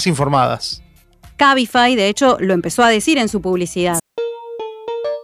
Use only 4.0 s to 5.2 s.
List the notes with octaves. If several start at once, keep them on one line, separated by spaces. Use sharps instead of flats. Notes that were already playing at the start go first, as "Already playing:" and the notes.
A#4
A4
A#4
D5